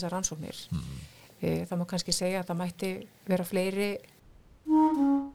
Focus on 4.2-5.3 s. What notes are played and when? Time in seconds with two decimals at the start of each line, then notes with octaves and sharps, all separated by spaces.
4.67 D#4
4.95 C#4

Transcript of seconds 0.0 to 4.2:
þessar rannsóknir. Mm. E, það má kannski segja að það mætti vera fleiri